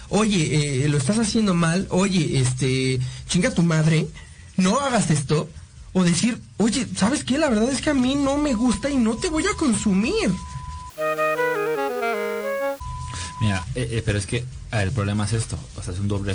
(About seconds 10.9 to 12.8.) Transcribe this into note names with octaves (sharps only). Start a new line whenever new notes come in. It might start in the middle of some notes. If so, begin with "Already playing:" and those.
D#3 D#5
D#5
B4
G#4
A#4
C#4 G#4
B3
G#4
A#3
G#3 A#4
C#5
C#4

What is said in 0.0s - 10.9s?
Oye, eh, lo estás haciendo mal, oye, este, chinga tu madre, no hagas esto. O decir, oye, ¿sabes qué? La verdad es que a mí no me gusta y no te voy a consumir.